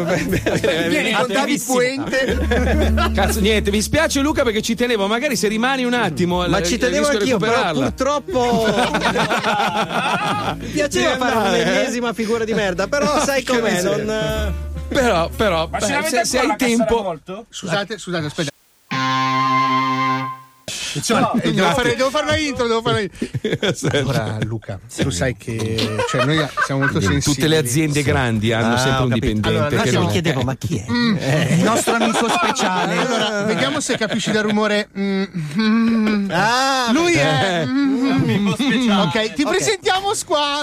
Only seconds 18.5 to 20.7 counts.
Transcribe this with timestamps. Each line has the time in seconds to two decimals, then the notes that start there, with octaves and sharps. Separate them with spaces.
18.93 C3 C6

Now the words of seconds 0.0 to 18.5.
Vieni con David Puente. Cazzo, niente, mi spiace Luca perché ci tenevo, magari se rimani un attimo. Ma eh, ci tenevo anch'io, però purtroppo mi piaceva fare male, eh? figura di merda, però sai com'è, non... Però, però, beh, se, se hai tempo. molto? Scusate, scusate, aspetta.